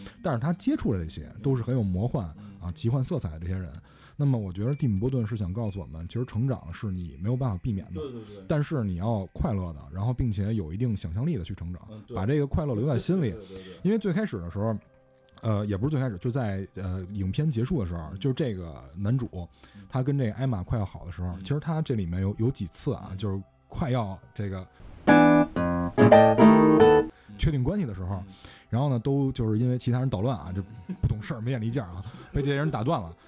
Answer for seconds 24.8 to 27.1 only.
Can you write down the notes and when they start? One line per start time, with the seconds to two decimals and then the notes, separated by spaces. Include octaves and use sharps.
25.07 E3 B3 D4 G#5
25.56 F2
25.98 A#2 C#3 G3 C#4 E4 G#4
26.11 A2 A4 D5 D#5 G5 A5
26.38 D#3 A3 D#4 E4 G4 A#4
26.80 D#2 A4 B4 F#5 A5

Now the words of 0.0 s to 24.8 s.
但是他接触的这些都是很有魔幻啊、奇幻色彩的这些人。那么我觉得蒂姆·伯顿是想告诉我们，其实成长是你没有办法避免的，对对对，但是你要快乐的，然后并且有一定想象力的去成长，嗯把这个快乐留在心里。对对对。因为最开始的时候，呃，也不是最开始，就在呃影片结束的时候，就是这个男主他跟这个艾玛快要好的时候，嗯。其实他这里面有有几次啊，就是快要这个